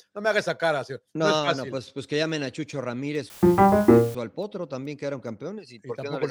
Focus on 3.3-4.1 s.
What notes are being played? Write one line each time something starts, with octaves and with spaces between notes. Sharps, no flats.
F3
G3
G#3
A#2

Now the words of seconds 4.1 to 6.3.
o al Potro también, que eran campeones. ¿Y, por qué no les